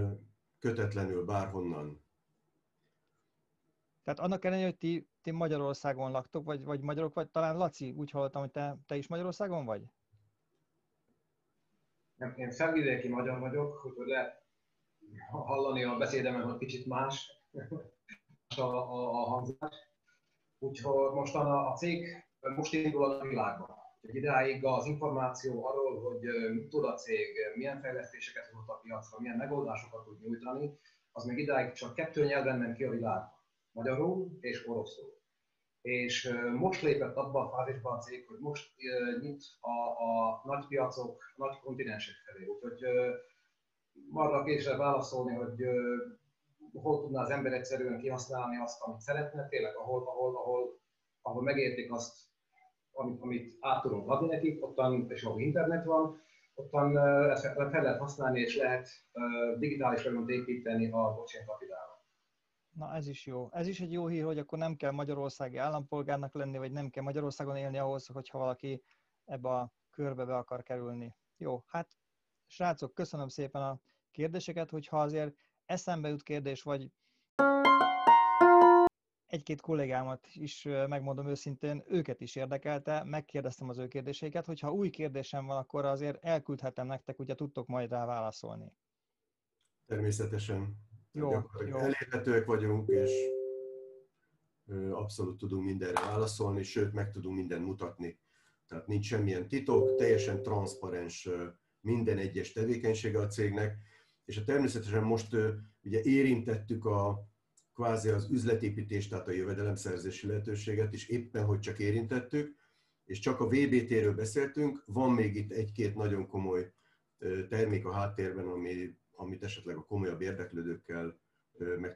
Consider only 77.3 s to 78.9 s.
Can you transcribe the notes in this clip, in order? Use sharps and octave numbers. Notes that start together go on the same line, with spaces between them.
C#4
C6
F#5
A#5
F4
B5